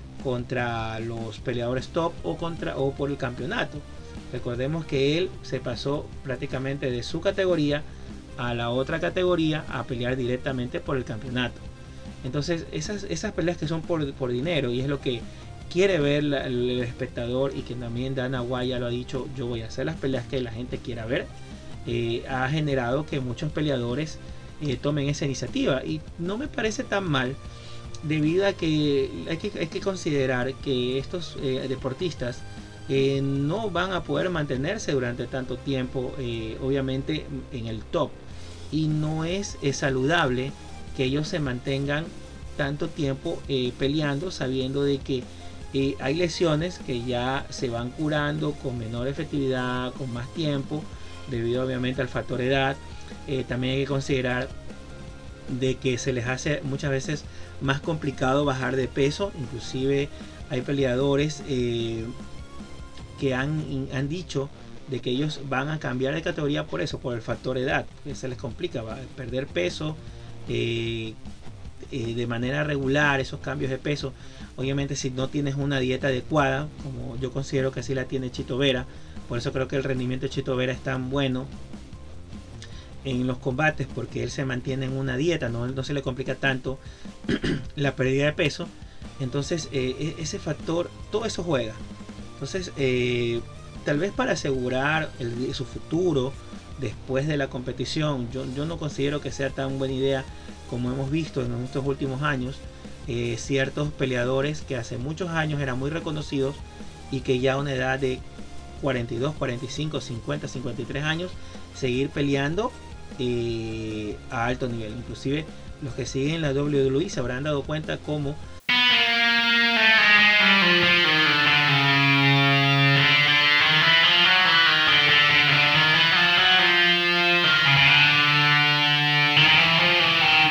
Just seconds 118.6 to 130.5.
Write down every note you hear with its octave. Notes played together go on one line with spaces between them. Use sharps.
B3
A#3
A3
G#3
G#3
G3
F3
F3
D#3
D3
D3
C#3
D3
D3
D#3
E3
F3
F#3
E3
D#3
D3
D3
D3
C#3
D3
D#3
E3
F#3
F3
F#3
F3
D#3
C#3
C#3
D3
D#3
D#3
E3
F3
E3
D#3